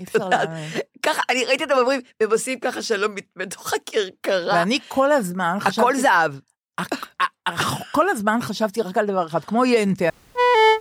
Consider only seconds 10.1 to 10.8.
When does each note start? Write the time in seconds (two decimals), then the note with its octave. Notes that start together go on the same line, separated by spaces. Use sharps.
10.38 B4
10.54 A4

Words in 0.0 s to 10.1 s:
אפשר? להאמין. ככה, אני ראיתי אותם אומרים, והם עושים ככה שלום בתוך הכרכרה. ואני כל הזמן חשבתי... הכל זהב. כל הזמן חשבתי רק על דבר אחד, כמו ינטה,